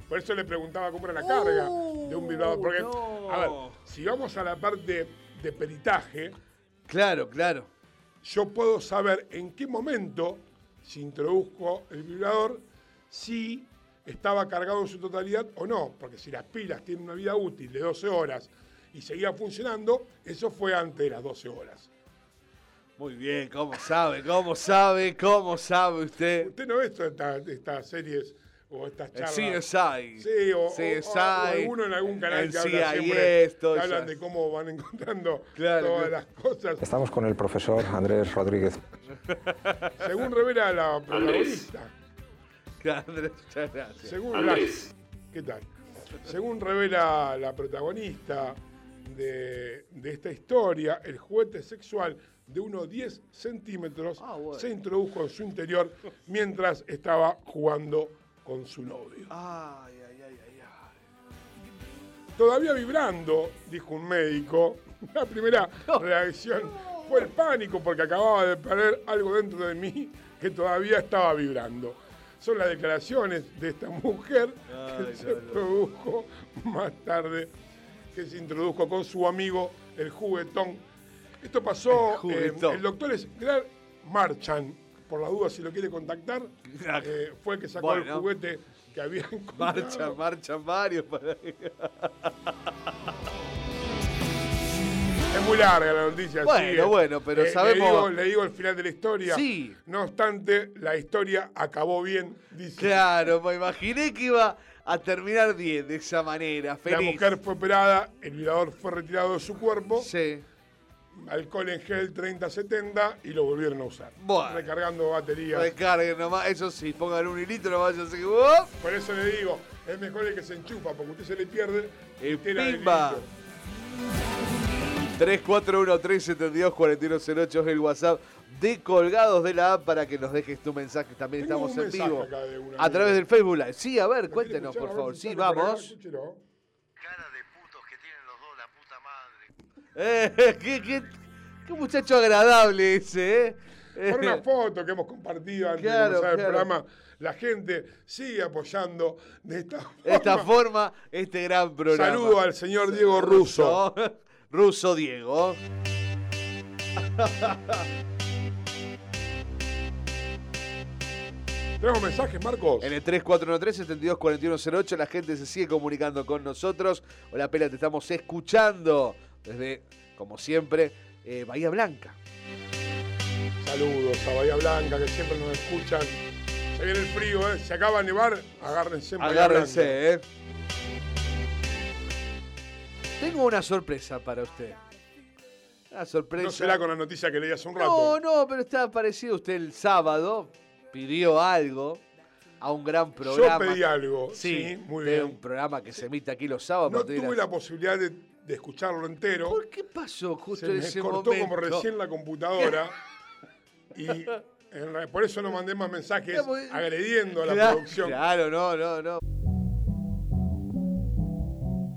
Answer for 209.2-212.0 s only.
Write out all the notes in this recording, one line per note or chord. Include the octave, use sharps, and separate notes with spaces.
F#1
E2 B2 F#3
A1
G2 E3 G3
F#1
E2 C3 F#3
G2
F#3 C4
A1
G2 E3
C2
C3 F#3